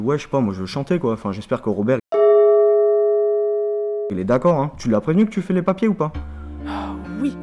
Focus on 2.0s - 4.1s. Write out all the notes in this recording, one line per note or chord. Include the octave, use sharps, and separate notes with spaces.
G#4 E5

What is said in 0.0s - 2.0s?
Ouais, je sais pas, moi je veux chanter quoi. Enfin, j'espère que Robert